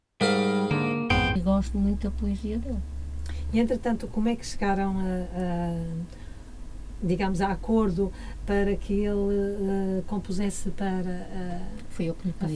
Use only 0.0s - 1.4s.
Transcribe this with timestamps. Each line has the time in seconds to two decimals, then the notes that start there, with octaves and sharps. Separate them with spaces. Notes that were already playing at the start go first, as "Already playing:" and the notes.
0.21 G#2 G3 A#4 F5
0.71 D3 A#3
1.10 A1 F2 G#2 B3 G5 C6